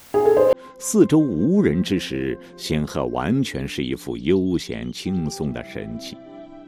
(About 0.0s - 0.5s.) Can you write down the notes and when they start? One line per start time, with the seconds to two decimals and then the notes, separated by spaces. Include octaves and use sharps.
0.14 G#4
0.25 A4
0.37 C5